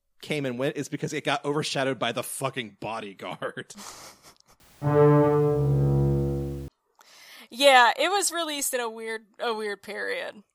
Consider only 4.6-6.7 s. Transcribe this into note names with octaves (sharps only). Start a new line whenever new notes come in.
D3
C#2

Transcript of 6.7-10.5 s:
Yeah, it was released in a weird a weird period.